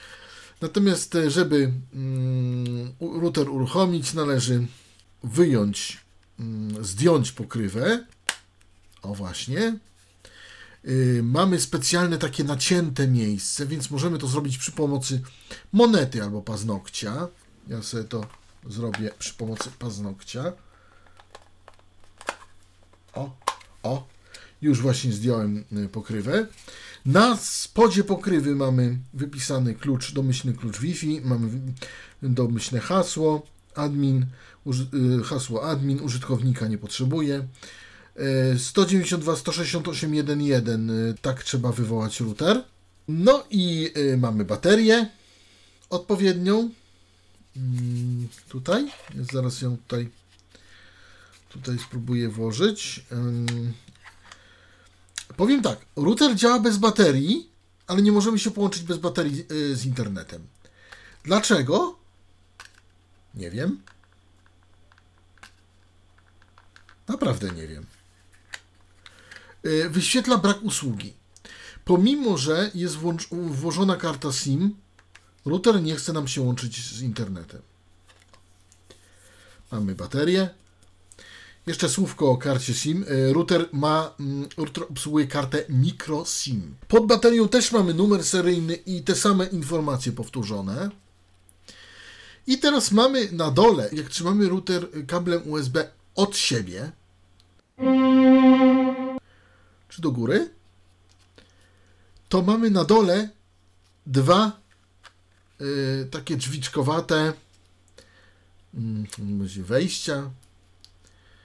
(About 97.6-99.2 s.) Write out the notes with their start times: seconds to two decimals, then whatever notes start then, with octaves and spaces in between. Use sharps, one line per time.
97.83 C4